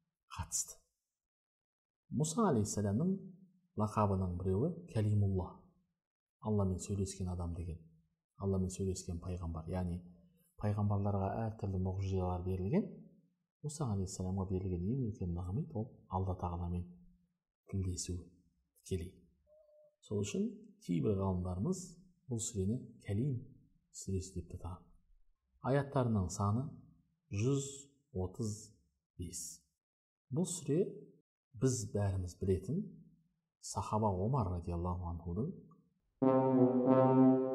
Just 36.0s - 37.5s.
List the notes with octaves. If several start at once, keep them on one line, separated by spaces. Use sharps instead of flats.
C3
B2
C3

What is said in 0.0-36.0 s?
қатысты. Мұса алейхисаламның лақабының біреуі кәлимулла. Алламен сөйлескен адам деген. Алламен сөйлескен пайғамбар. Яғни пайғамбарларға әртүрлі мұғжизалар берілген. Мұса алейхисаламға берілген ең үлкен нығмет ол алла тағаламен тілдесу тікелей. Сол үшін кейбір ғалымдарымыз бұл сүрені кәлим сүресі деп атаған аяттарының саны 135 бұл сүре біз бәріміз білетін сахаба омар радиаллаху анхудың